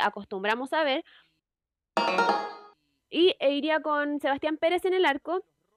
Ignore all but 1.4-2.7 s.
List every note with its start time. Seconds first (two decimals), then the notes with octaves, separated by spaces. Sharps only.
1.97 A#3
2.08 F#3
2.18 A#4
2.29 G#4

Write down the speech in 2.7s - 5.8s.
Y iría con Sebastián Pérez en el arco,